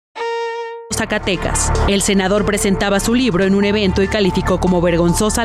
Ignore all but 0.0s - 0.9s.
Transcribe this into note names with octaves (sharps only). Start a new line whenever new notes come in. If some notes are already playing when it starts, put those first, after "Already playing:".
A#4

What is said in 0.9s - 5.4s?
Zacatecas. El senador presentaba su libro en un evento y calificó como vergonzosa